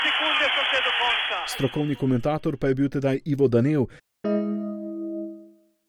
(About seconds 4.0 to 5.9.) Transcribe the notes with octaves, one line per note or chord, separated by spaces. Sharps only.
G#3 E4 D#5